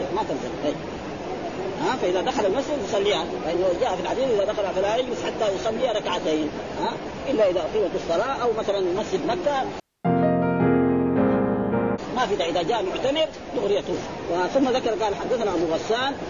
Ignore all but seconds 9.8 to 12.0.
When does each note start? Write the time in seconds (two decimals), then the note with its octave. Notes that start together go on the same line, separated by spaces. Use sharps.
10.05 F2 C3 F3 A#3 F5
10.23 D#5
10.42 A#4
10.60 F2 C3 F3 A#3 G#4
11.16 C2 A#2 G#3 C4
11.72 A#2 G#3 C4 A#4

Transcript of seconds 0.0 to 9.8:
ما تنزل. ها فإذا دخل المسجد يصليها فانه جاء في الحديث إذا دخل فلا يجلس حتى يصلي ركعتين ها إلا إذا أقيمت الصلاة أو مثلا مسجد مكة